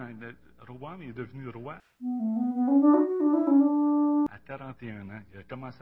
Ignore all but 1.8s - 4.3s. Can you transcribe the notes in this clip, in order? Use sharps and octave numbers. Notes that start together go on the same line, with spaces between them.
B3
A3
B3
B3
C#4
D4
F#4
F#4
D4
E4
C#4
D4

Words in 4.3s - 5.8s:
à 41 ans. Il a commencé